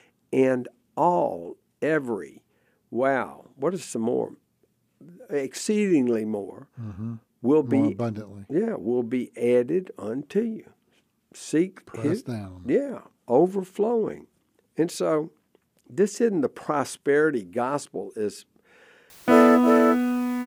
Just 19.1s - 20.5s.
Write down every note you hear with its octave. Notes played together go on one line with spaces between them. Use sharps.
B3 E4 A4 D5
E4 A4 D5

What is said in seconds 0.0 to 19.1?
and all, every, wow, what is some more? Exceedingly more mm-hmm. will be abundantly. yeah, will be added unto you. Seek Pressed his, down. yeah, overflowing. And so this isn't the prosperity gospel is